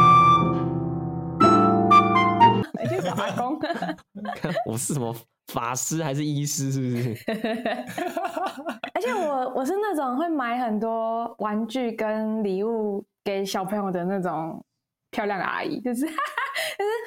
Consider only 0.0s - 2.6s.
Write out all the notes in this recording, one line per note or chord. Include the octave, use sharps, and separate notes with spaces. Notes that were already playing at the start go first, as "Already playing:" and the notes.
Already playing: E1 E2 C3 F3 D6
E2 C3 F3 C4
A2 G3 D4 F4 E6
D6
C6
A#2 G3 A#3 F4 A4 A#5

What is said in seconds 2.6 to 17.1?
你去找阿公。我是什么法师还是医师？是不是？而且我我是那种会买很多玩具跟礼物给小朋友的那种漂亮的阿姨，就是 就是